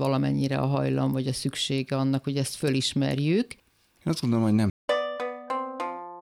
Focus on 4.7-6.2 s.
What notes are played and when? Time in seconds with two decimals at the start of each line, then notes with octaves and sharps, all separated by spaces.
4.89 B3 D5
5.20 B3
5.50 C4
5.80 F3